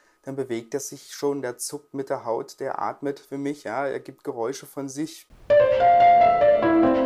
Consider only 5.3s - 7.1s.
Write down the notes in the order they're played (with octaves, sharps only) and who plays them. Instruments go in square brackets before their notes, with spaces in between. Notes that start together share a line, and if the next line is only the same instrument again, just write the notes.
[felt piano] D5
C5
F5
F5
E5
D5
E4
C4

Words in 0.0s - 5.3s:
dann bewegt er sich schon, der zuckt mit der Haut, der atmet für mich, ja, er gibt Geräusche von sich,